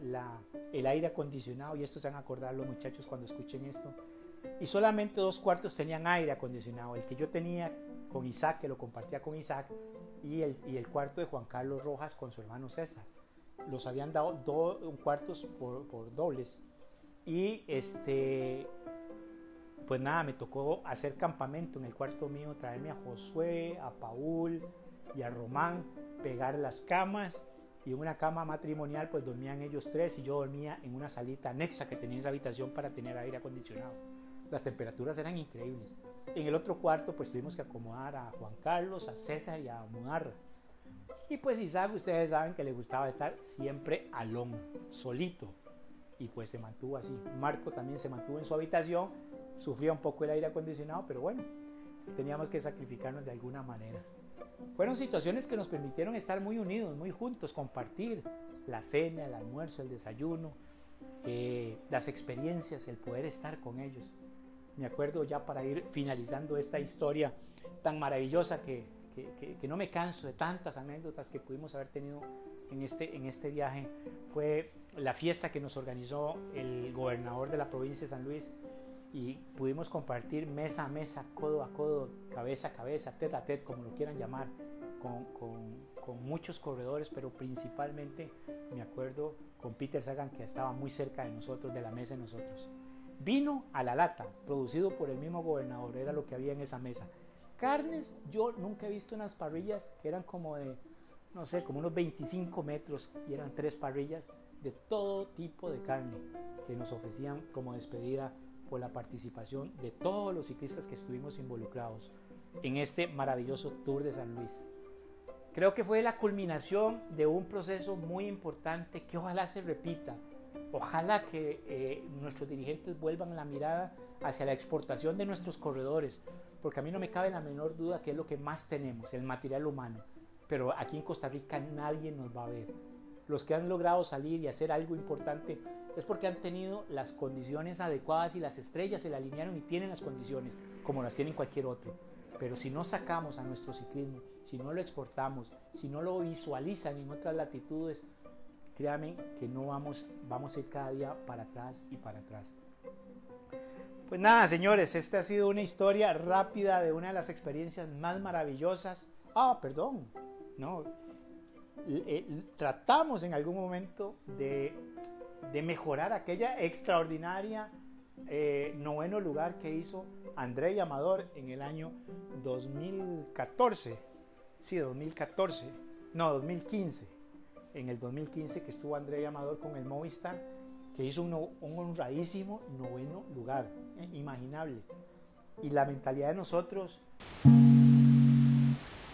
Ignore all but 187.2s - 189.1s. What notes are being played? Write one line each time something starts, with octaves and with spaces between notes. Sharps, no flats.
C#3 A#3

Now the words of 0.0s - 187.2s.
la, el aire acondicionado y esto se van a acordar los muchachos cuando escuchen esto y solamente dos cuartos tenían aire acondicionado, el que yo tenía con Isaac, que lo compartía con Isaac, y el, y el cuarto de Juan Carlos Rojas con su hermano César. Los habían dado dos cuartos por, por dobles. Y este, pues nada, me tocó hacer campamento en el cuarto mío, traerme a Josué, a Paul y a Román, pegar las camas y en una cama matrimonial pues dormían ellos tres y yo dormía en una salita anexa que tenía en esa habitación para tener aire acondicionado. Las temperaturas eran increíbles. En el otro cuarto pues tuvimos que acomodar a Juan Carlos, a César y a Mudarra. Y pues Isaac, ustedes saben que le gustaba estar siempre alón, solito. Y pues se mantuvo así. Marco también se mantuvo en su habitación, sufría un poco el aire acondicionado, pero bueno, teníamos que sacrificarnos de alguna manera. Fueron situaciones que nos permitieron estar muy unidos, muy juntos, compartir la cena, el almuerzo, el desayuno, eh, las experiencias, el poder estar con ellos. Me acuerdo ya para ir finalizando esta historia tan maravillosa que, que, no me canso de tantas anécdotas que pudimos haber tenido en este, en este viaje, fue la fiesta que nos organizó el gobernador de la provincia de San Luis y pudimos compartir mesa a mesa, codo a codo, cabeza a cabeza, tete a tete, como lo quieran llamar, con, con, con muchos corredores, pero principalmente me acuerdo con Peter Sagan que estaba muy cerca de nosotros, de la mesa de nosotros. Vino a la lata, producido por el mismo gobernador, era lo que había en esa mesa. Carnes, yo nunca he visto unas parrillas que eran como de, no sé, como unos 25 metros y eran tres parrillas de todo tipo de carne que nos ofrecían como despedida por la participación de todos los ciclistas que estuvimos involucrados en este maravilloso Tour de San Luis. Creo que fue la culminación de un proceso muy importante que ojalá se repita Ojalá que eh, nuestros dirigentes vuelvan la mirada hacia la exportación de nuestros corredores, porque a mí no me cabe la menor duda que es lo que más tenemos, el material humano. Pero aquí en Costa Rica nadie nos va a ver. Los que han logrado salir y hacer algo importante es porque han tenido las condiciones adecuadas y las estrellas se le alinearon y tienen las condiciones, como las tienen cualquier otro. Pero si no sacamos a nuestro ciclismo, si no lo exportamos, si no lo visualizan en otras latitudes, Créame que no vamos, vamos a ir cada día para atrás y para atrás. Pues nada, señores, esta ha sido una historia rápida de una de las experiencias más maravillosas. Ah, perdón, no. Eh, tratamos en algún momento de, mejorar aquella extraordinaria eh, noveno lugar que hizo André Amador en el año 2014. Sí, 2014. No, 2015 en el 2015 que estuvo André Amador con el Movistar, que hizo un, honradísimo noveno lugar, eh, imaginable. Y la mentalidad de nosotros